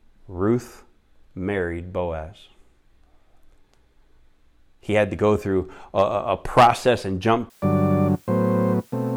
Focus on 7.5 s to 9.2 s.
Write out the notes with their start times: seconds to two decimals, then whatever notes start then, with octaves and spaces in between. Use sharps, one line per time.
7.62 G2 D3 F#3 D5
8.28 A2 F#3 B3 C5
8.92 B2 A3 C4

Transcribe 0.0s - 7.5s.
Ruth married Boaz. He had to go through a, a, process and jump